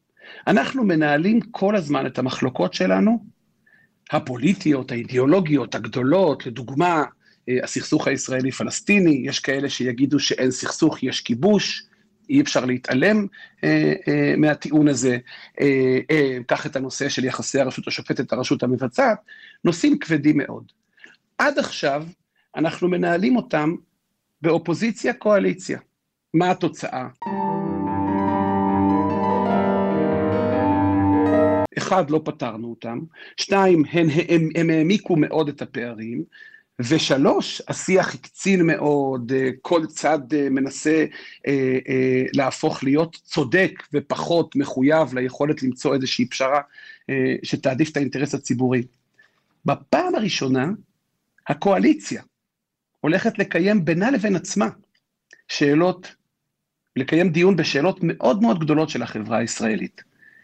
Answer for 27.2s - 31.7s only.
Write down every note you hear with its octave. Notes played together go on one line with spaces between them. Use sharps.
A#5
G3 A5
E3
G2
G2
G3 A#5
B5
G3 A#5
G2 A#5
G2
D#3 B5
G3 A5
B5
B3 A#5
F5
G3 E5
B3
D#3
G#2
B3
G2
G2
G2
A#3
D#5
A#3 E5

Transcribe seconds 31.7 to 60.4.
אחד, לא פתרנו אותם, שתיים, הם, הם, הם העמיקו מאוד את הפערים, ושלוש, השיח הקצין מאוד, אה, כל צד אה, מנסה אה, להפוך להיות צודק ופחות מחויב ליכולת למצוא איזושהי פשרה שתעדיף את האינטרס הציבורי. בפעם הראשונה, הקואליציה הולכת לקיים בינה לבין עצמה שאלות, לקיים דיון בשאלות מאוד מאוד גדולות של החברה הישראלית.